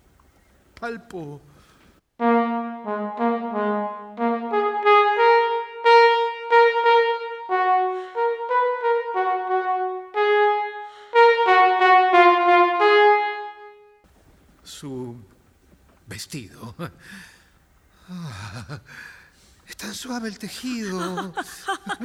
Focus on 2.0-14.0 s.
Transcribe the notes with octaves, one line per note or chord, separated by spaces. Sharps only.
A#3
G#3
A#3
G#3
A#3
G#4
G#4
A#4
A#4
A#4
A#4
F#4
A#4
B4
A#4
F#4
F#4
G#4
A#4
F#4
F#4
F4
F4
G#4